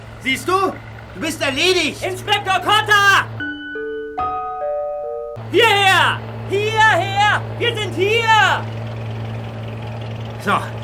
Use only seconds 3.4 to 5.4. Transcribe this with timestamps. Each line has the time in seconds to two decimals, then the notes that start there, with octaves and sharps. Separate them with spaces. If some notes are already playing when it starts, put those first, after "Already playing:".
Already playing: D4 F#6
3.75 A4
4.18 F#5 D#6
4.61 D5
5.04 A#4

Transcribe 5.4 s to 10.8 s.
Hierher! Hierher! Wir sind hier! So,